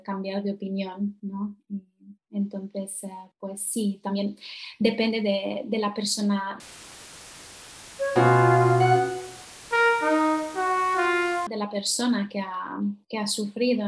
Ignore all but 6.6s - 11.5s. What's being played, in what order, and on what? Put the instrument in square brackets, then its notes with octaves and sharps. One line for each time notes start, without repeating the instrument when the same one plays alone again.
[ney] C#5
[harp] B2 C#4 [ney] F4
[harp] F#5 F#6
[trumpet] A#4
D#4
F#4
F4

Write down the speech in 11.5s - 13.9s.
de la persona que ha, que ha sufrido,